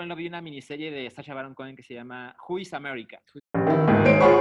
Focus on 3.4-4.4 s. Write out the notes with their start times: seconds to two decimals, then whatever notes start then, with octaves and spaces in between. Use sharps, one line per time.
3.54 A1
3.67 D#3 E4
3.87 D2 G#2 D#3
4.04 G#3 C5 C#5 D7
4.20 F4 G#4 C#5 F#5 B5 C#6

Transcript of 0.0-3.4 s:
ejemplo vi una miniserie de Sacha Baron Cohen que se llama Who is America, Who